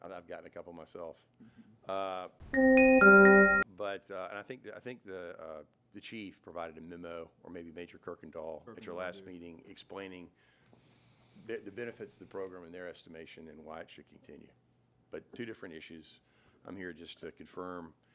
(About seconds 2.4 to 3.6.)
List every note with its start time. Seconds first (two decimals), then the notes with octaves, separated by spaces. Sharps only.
2.54 C4 A#6
2.77 D#7
3.01 G3 F6
3.25 A#6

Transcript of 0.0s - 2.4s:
and I've gotten a couple myself. Uh,